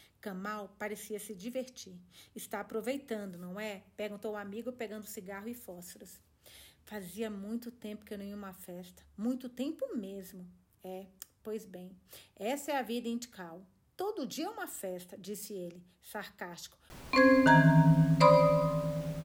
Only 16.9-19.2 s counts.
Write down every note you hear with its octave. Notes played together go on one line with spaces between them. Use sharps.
C4 C#4 C5 G#6
D#3 E3 A#5 G#6
C5 D5 B5 C6 D#6